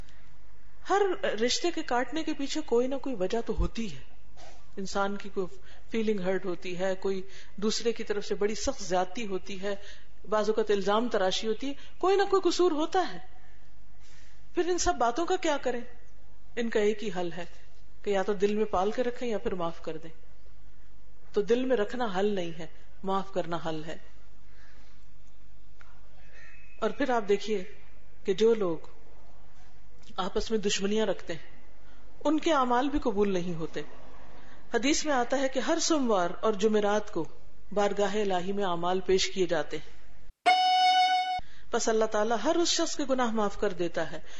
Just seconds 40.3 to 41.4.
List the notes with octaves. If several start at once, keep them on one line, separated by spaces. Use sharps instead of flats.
F#5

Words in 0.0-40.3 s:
ہر رشتے کے کاٹنے کے پیچھے کوئی نہ کوئی وجہ تو ہوتی ہے۔ انسان کی کوئی فیلنگ ہرٹ ہوتی ہے، کوئی دوسرے کی طرف سے بڑی سخت زیادتی ہوتی ہے، بعض اوقات الزام تراشی ہوتی ہے، کوئی نہ کوئی قصور ہوتا ہے۔ پھر ان سب باتوں کا کیا کریں؟ ان کا ایک ہی حل ہے کہ یا تو دل میں پال کے رکھیں یا پھر معاف کر دیں۔ تو دل میں رکھنا حل نہیں ہے، معاف کرنا حل ہے۔ اور پھر آپ دیکھیے کہ جو لوگ آپس میں دشمنیاں رکھتے ہیں، ان کے اعمال بھی قبول نہیں ہوتے۔ حدیث میں آتا ہے کہ ہر سوموار اور جمعرات کو بارگاہ الہی میں اعمال پیش کیے جاتے ہیں۔